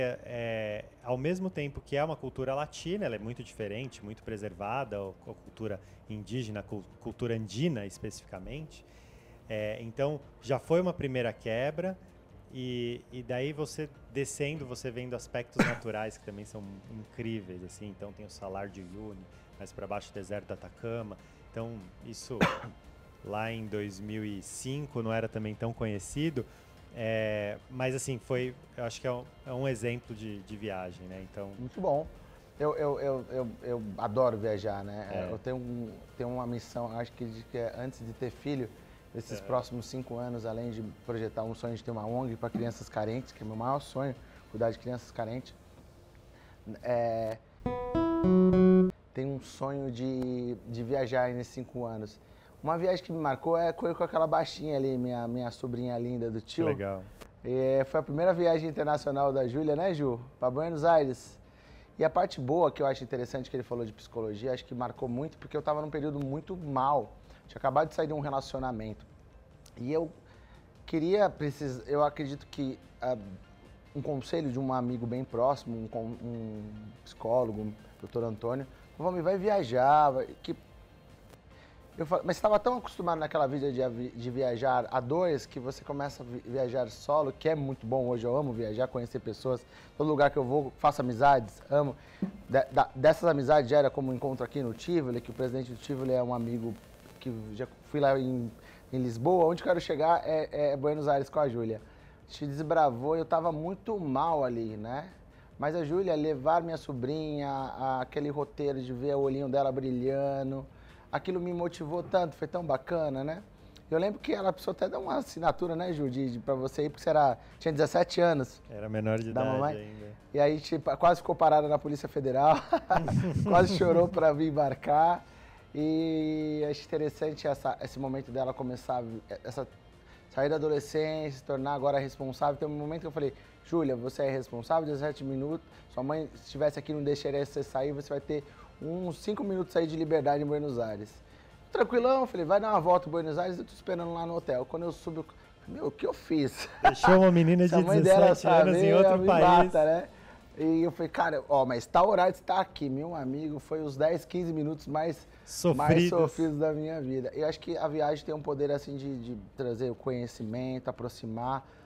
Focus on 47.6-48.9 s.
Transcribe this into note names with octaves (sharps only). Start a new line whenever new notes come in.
B3
E4
F#3
F#3